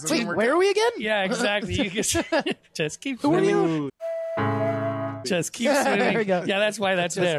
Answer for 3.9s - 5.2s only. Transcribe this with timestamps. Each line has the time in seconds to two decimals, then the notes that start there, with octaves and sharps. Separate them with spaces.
4.01 E5
4.37 A2 C#3 G#3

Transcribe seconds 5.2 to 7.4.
Just keep Yeah, swimming. there we go. Yeah, that's why that's there.